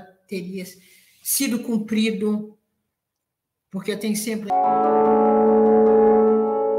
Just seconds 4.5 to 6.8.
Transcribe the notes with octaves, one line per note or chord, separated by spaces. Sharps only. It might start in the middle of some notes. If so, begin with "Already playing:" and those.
Already playing: C#3 F#4
E3 A3 C#4 E4
D3 D4
A3 C#4
D3
A3 C#4
D3
A3 C#4 G#4
D3 A4
A3 C#4
C#3